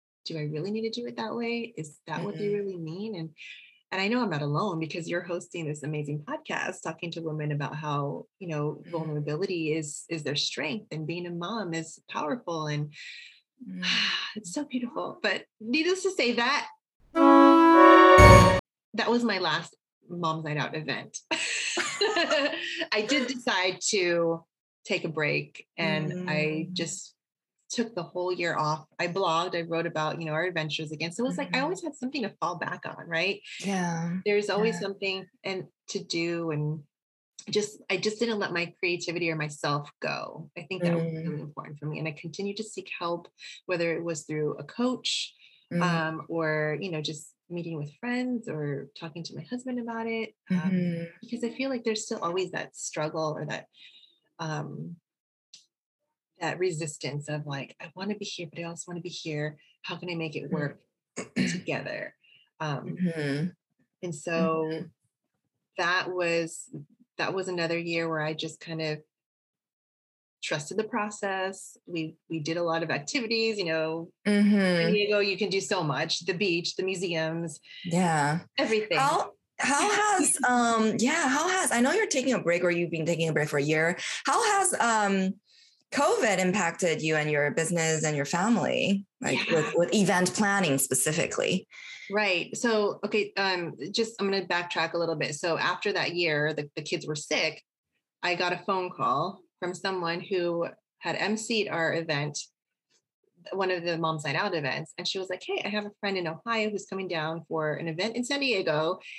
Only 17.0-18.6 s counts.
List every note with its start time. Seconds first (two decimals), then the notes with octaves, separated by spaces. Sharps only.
17.16 C#4 E4
17.71 F#4 C#5 D5 A#5
18.18 A#1 G2 C#7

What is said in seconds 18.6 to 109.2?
that was my last mom's night out event. I did decide to take a break and I Mm. just took the whole year off. I blogged, I wrote about, you know, our adventures again. So it was like I Mhm. always had something to fall back on, right? Yeah. there's always Yeah. something and to do and just i just didn't let my creativity or myself go i think that was Mm. really important for me and i continued to seek help whether it was through a coach Mm. um, or you know just meeting with friends or talking to my husband about it um, Mhm. because i feel like there's still always that struggle or that um, that resistance of like i want to be here but i also want to be here how can i make it work together um, Mhm. and so Mhm. that was that was another year where I just kind of trusted the process. We we did a lot of activities, you know, San Mhm. Diego, you can do so much. The beach, the museums, Yeah. everything. How how has um yeah how has I know you're taking a break or you've been taking a break for a year. How has um COVID impacted you and your business and your family, like Yeah. with, with event planning specifically? Right. So, okay, um, just I'm going to backtrack a little bit. So, after that year, the, the kids were sick. I got a phone call from someone who had emceed our event, one of the Mom's Night Out events. And she was like, Hey, I have a friend in Ohio who's coming down for an event in San Diego